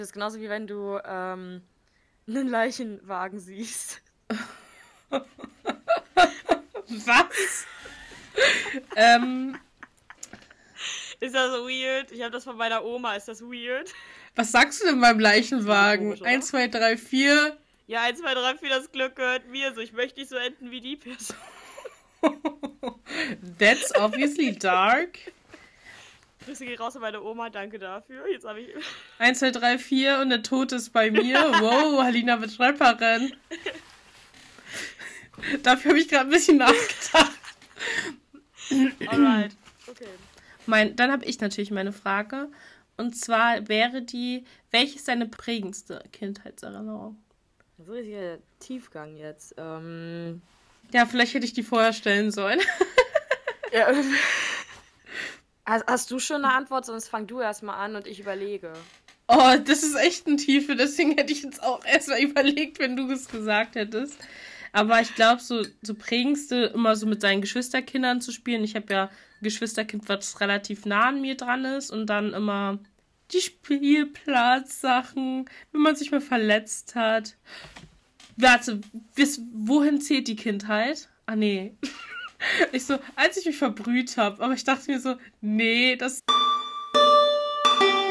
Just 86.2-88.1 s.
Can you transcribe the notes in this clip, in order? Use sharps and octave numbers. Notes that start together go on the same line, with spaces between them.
D6
D5
D6
G4